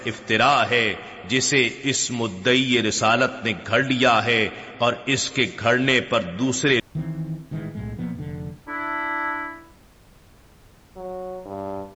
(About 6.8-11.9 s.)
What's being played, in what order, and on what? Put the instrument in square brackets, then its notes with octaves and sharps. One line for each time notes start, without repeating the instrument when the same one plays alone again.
[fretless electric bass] D#3 E3 C4
A1 D#3 E3 G#3
B1 A2 G#3
A#2 F3 B3
F1 D3
[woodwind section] D4 E4
[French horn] F#3
G2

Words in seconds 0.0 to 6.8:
افطرا ہے جسے اس مدعی رسالت نے گھڑ لیا ہے اور اس کے گھڑنے پر دوسرے